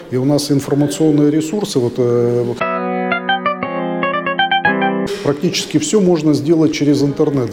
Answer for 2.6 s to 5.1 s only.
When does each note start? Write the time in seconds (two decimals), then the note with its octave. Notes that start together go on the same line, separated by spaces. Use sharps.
2.61 F#3 B3 E5
3.12 F5
3.29 G5
3.46 D5
3.63 F3 G#3 C4 C#5
4.03 C#5
4.14 D5
4.26 C#5
4.39 G5
4.51 G5
4.65 E3 G3 C4 G#5
4.82 G5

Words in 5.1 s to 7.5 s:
практически все можно сделать через интернет.